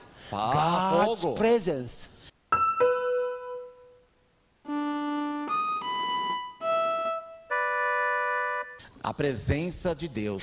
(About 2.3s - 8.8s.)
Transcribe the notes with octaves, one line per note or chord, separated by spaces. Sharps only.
E6
B4
D4
D#6
B5
E5
B4 D5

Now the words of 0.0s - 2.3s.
God's fogo. presence.